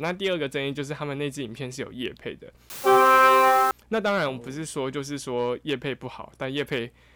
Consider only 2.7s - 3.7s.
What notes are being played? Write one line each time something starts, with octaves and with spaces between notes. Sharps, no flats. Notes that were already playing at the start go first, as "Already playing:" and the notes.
C4 G4